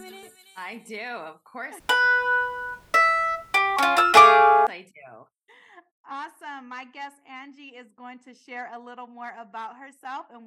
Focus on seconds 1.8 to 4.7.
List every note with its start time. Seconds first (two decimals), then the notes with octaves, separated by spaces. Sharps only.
1.89 B4
2.94 E5
3.54 G4
3.78 C#4 F4
3.97 F4 E6
4.14 A3 G#4 F5 D6